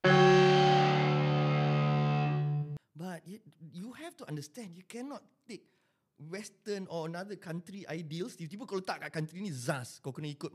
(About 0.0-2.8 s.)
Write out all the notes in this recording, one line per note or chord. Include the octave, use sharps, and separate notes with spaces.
D2 D3 F#3 G5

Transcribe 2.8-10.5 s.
but you, you have to understand you cannot take Western or another country ideals tiba-tiba kau letak kat country ni zas kau kena ikut